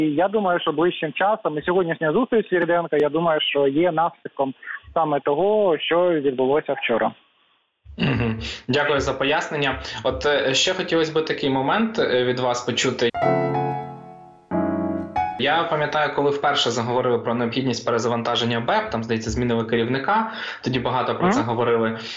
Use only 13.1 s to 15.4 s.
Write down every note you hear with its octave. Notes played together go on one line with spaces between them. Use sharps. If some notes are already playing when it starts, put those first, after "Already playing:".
F5
C#3 F3 A3 C4 E5 F#5
F#5 G#5
F#2 D#3 G#3 C#4 E4
F#5 G#5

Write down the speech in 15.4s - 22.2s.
Я пам'ятаю, коли вперше заговорили про необхідність перезавантаження БЕП, там здається, змінили керівника. Тоді багато про це говорили.